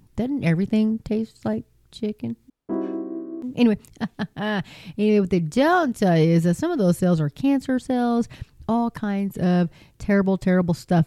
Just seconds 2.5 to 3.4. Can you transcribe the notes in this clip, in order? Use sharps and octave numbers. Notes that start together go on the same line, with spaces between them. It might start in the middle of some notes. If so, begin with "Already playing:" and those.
G3 C4 D#4 E4 F#4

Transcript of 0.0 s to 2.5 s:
Doesn't everything taste like chicken?